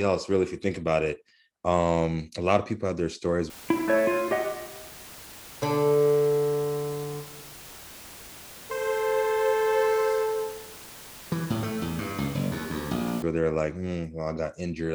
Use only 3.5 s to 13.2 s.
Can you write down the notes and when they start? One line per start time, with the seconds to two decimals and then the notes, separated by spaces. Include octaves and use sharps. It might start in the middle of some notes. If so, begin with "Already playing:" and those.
3.70 E4
3.88 A3 C#5
4.07 F4
4.31 G4 D#5 F#5
5.62 D3 D4
8.71 A4 C5
11.32 E3
11.50 A2
11.63 A3
11.82 E2
11.98 G2
12.18 C#2
12.35 F#1
12.51 D#2
12.70 D2
12.91 A#1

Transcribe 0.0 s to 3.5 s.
else, really, if you think about it, um, a lot of people have their stories